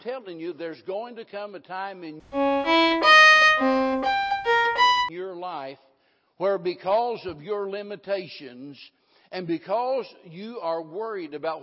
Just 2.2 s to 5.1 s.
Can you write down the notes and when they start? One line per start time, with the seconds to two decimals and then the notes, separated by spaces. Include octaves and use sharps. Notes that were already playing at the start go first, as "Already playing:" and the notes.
2.34 C#4
2.66 E4
3.03 D#5
3.59 C4
4.05 G5
4.46 A#4
4.77 B5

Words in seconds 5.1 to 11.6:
your life where because of your limitations and because you are worried about